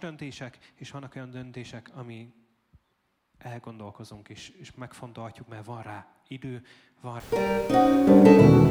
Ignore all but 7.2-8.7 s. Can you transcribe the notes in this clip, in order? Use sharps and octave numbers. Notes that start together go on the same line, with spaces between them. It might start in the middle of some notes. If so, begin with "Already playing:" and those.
G3 A#4
C#4 D#4 F#4 C5
A2 G3 B3 D4 A#4 C5
D#4 E4 A4
E1 B2 D#3 E4 F#4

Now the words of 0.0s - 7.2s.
döntések, és vannak olyan döntések, ami elgondolkozunk, és, és megfontolhatjuk, mert van rá idő, van